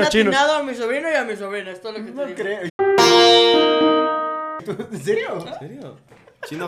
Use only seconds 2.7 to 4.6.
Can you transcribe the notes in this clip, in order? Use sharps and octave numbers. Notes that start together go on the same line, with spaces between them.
G4
A#3 F4
D#4
D#4